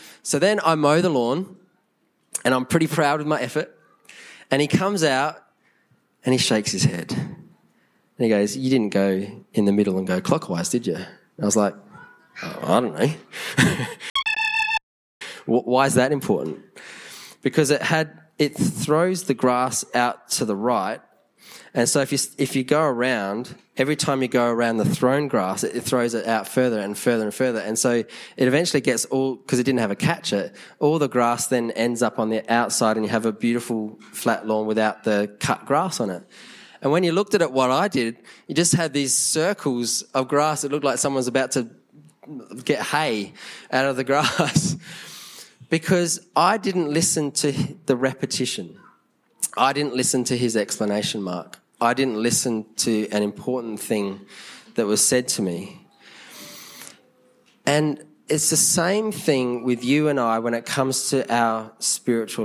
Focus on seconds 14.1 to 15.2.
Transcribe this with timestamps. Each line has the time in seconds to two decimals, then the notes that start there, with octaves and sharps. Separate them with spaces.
14.16 C#6
14.26 A5
14.36 A5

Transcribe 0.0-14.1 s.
So then I mow the lawn and I'm pretty proud of my effort. And he comes out and he shakes his head. And he goes, You didn't go in the middle and go clockwise, did you? And I was like, oh, I don't know.